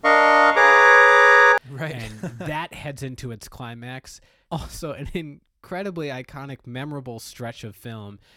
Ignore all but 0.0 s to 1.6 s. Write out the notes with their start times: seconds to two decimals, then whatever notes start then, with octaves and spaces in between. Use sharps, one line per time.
0.04 D4 A#4 D#5 F5 C#6
0.56 G#4 B4 C#5 A#5 D6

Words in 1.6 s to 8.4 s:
Right. And that heads into its climax. Also, an incredibly iconic, memorable stretch of film